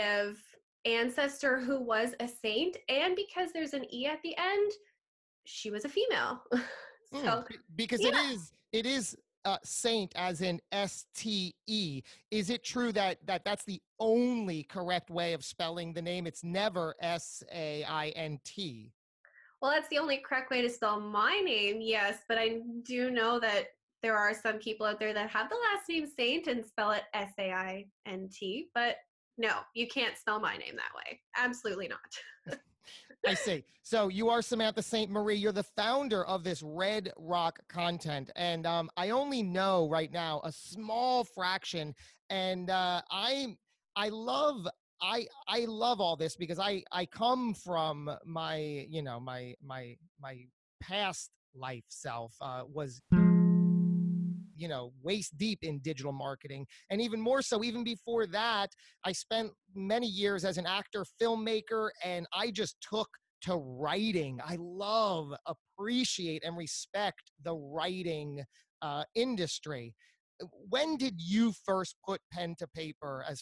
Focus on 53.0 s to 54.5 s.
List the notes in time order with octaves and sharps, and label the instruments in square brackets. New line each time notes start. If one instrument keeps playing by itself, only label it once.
[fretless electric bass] F3 G#3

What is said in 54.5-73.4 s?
you know waist deep in digital marketing. And even more so even before that i spent many years as an actor filmmaker and i just took to writing. I love appreciate and respect the writing uh, industry. When did you first put pen to paper as